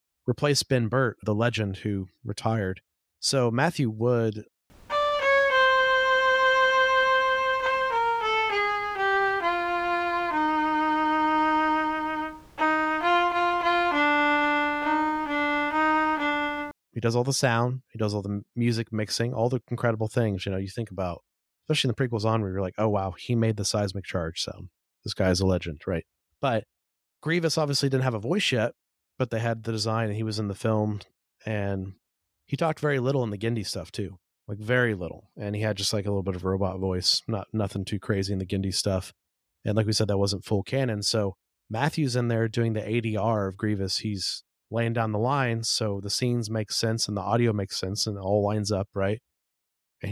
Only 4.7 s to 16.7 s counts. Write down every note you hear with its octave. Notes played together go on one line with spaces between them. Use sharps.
D5
C#5
C5
C5
A#4
A4
G#4
G4
F4
D#4
D#4
F4
F4
F4
D4
D#4
D4
D#4
D4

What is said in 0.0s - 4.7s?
replaced Ben Burtt, the legend who retired. So Matthew Wood,